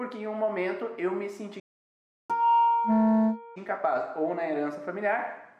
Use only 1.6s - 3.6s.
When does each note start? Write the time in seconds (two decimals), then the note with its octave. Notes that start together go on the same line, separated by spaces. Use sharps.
2.30 A#4
2.87 A3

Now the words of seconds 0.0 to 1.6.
porque em um momento eu me senti